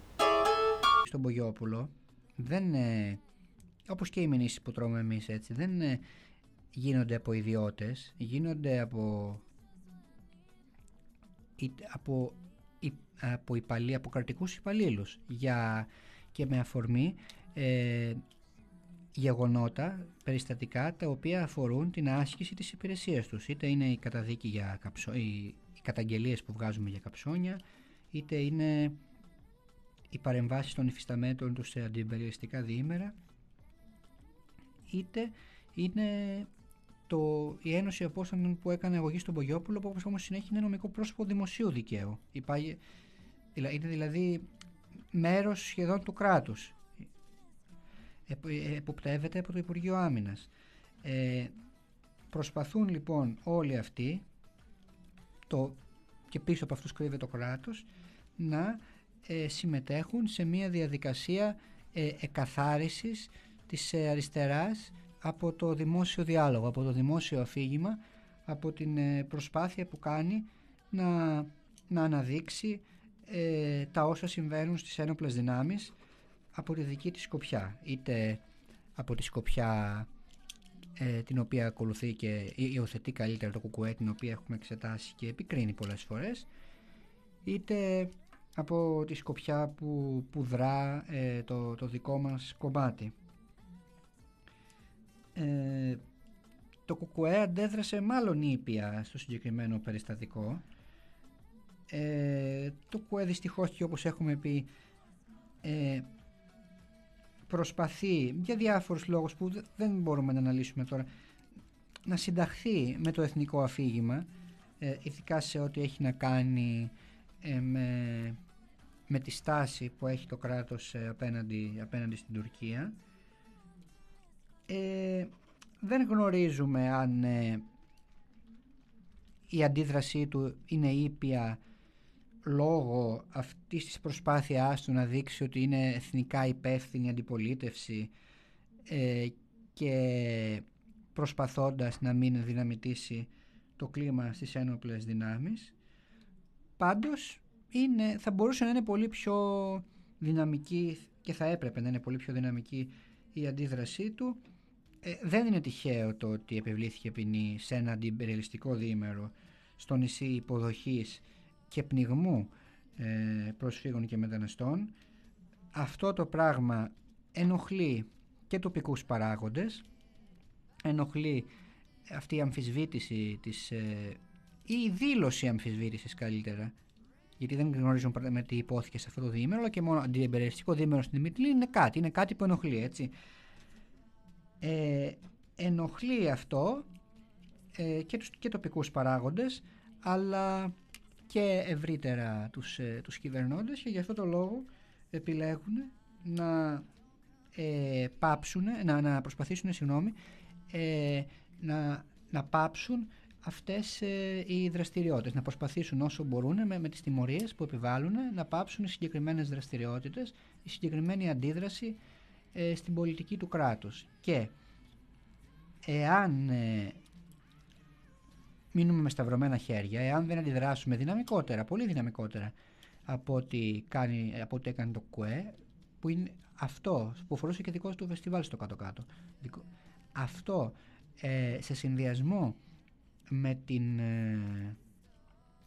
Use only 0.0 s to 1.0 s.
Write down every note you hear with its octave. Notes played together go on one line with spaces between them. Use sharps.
E4 G#4 C#5 D5
A4 G#5
C#6 D6 F6